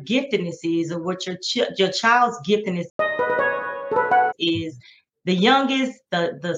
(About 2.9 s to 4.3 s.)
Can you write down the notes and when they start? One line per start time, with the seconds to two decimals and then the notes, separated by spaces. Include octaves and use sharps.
2.99 D#5
3.19 B4
3.30 B4
3.39 C#5
3.91 A4
3.96 B4
4.11 F#5